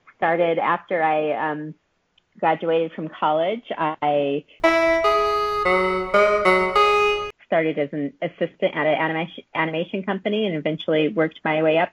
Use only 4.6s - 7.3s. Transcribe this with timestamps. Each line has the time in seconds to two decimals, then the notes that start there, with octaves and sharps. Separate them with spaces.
4.64 E4
5.04 G#4
5.65 F#3
6.14 G#3
6.45 F#3
6.76 G#4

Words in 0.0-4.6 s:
started after I um, graduated from college. I